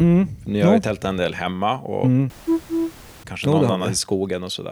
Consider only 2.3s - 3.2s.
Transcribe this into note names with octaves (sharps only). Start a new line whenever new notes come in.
E4
E4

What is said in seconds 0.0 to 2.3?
mm, Ni har ju Ja. tältat en del hemma och Mm.